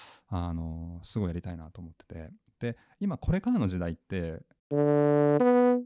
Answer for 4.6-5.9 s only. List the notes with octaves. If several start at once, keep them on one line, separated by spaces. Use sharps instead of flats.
D3
B3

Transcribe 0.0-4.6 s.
あのすごいやりたいなと思ってて。で今これからの時代って